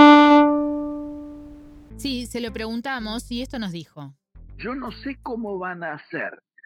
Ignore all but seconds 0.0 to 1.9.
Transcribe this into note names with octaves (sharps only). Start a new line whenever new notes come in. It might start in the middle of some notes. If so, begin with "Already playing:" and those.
Already playing: D4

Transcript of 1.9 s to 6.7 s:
Sí, se lo preguntamos y esto nos dijo. Yo no sé cómo van a hacer